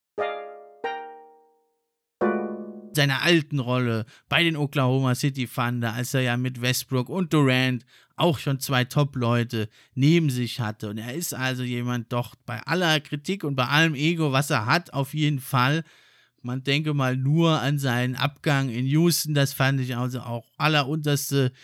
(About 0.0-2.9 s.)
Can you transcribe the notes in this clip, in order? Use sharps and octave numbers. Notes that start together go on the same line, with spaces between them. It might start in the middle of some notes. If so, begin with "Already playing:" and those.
G#4 D5 D#5 F5
A#4 G5 A#5
G#3 A3 F4 F#4 B4 D5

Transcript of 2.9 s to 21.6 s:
seiner alten Rolle bei den Oklahoma City Thunder, als er ja mit Westbrook und Durant auch schon zwei Top-Leute neben sich hatte. Und er ist also jemand doch bei aller Kritik und bei allem Ego, was er hat, auf jeden Fall man denke mal nur an seinen Abgang in Houston, das fand ich also auch allerunterste